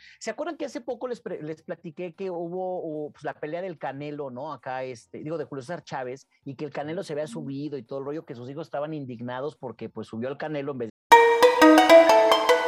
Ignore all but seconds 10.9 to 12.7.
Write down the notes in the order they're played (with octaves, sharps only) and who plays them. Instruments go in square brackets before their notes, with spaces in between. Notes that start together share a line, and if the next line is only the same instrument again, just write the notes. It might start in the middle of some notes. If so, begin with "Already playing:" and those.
[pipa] A#4
B4
D#4
F#5
E4
A4
C6
B4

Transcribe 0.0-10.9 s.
¿Se acuerdan que hace poco les, les platiqué que hubo pues, la pelea del Canelo, ¿no? Acá, este, digo, de Julio César Chávez, y que el Canelo se había subido y todo el rollo, que sus hijos estaban indignados porque pues subió el Canelo en vez